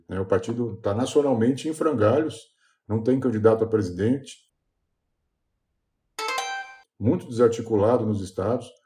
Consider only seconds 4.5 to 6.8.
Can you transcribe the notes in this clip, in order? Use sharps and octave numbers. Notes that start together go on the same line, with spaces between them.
A4
C5
G5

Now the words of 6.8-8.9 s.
muito desarticulado nos estados.